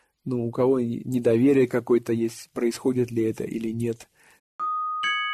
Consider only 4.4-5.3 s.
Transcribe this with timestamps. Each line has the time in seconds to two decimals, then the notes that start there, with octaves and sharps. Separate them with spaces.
4.60 D#6
5.03 G#6 C#7 F#7